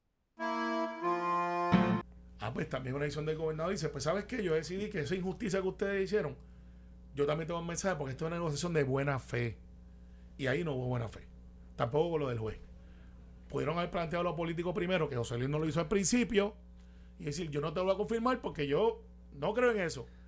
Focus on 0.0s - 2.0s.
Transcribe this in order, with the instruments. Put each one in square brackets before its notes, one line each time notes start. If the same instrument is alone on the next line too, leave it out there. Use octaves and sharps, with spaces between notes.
[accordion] A#3 E4
F3 F4
[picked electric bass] A#1 F#3 A3